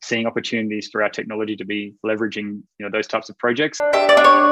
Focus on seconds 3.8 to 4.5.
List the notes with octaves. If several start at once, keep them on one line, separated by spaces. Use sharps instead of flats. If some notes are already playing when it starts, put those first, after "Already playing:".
Already playing: D4
G4 E5
D5
D4
C#5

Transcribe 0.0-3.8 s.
seeing opportunities for our technology to be leveraging you know those types of projects.